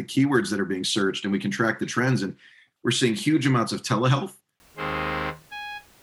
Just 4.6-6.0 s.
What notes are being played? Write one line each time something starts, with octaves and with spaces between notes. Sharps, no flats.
D#2 D#3 G#3 C4 C5
G#5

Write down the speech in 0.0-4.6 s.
the keywords that are being searched, and we can track the trends, and we're seeing huge amounts of telehealth